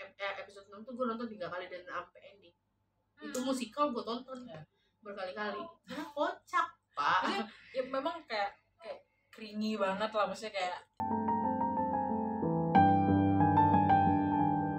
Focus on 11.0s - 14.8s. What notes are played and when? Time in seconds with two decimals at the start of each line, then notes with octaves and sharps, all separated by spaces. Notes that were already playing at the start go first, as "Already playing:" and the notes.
Already playing: G2 A3 C4 G5 A5
11.11 A3 A#5
11.28 A#5
11.43 C4 A5
11.61 A#5
11.77 C4 A5
11.93 G#5
12.09 A3
12.42 E3
12.75 G2 G5
13.08 G2
13.40 D#3 G#5
13.57 A5
13.73 G2 G#5
13.89 G5
14.07 G2
14.32 A5
14.39 D#3 G#5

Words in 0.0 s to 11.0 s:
episode 6 tuh gue nonton tiga kali dan sampai ending. Itu Hmm. musikal gue tonton Ya. berkali-kali. Karena kocak pak. Maksudnya, ya memang kayak kayak cringy banget lah. Maksudnya kayak